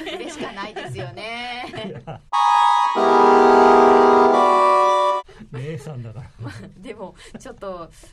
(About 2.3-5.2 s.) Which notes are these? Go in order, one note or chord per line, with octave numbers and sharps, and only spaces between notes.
G#5 A#5 B5 C#6 D#6
G#3 B3 E4 G4 G#4 A#4
F#4 D5 B5 D6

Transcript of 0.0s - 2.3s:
嬉しかないですよね。